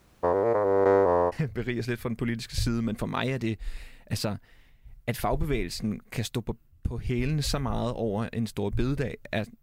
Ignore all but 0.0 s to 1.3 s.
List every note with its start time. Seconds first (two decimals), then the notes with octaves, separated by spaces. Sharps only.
0.23 F2
0.33 G2
0.43 A#2
0.54 G#2
0.64 G2
0.86 G2
1.06 F2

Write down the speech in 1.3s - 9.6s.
berige os lidt fra den politiske side. Men for mig er det, altså, at fagbevægelsen kan stå på, på hælene så meget over en stor bededag, er